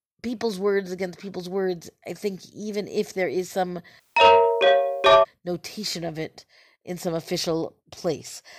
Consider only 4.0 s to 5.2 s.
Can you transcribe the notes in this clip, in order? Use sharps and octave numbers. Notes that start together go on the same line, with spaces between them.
A#4 C#5 E5 A#5
G4 C#5 F5
G4 C#5 E5 A5 D6